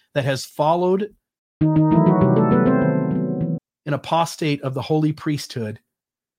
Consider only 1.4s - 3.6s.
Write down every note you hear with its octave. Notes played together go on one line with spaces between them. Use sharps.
D#3 D#4
D#3 D#4
E3 F#3 A3 E4
F#3 F#4
C3 G3 G4
A3 A4
F#3 A3 B3 B4
C4 C5
D#3
F#3 B3
E3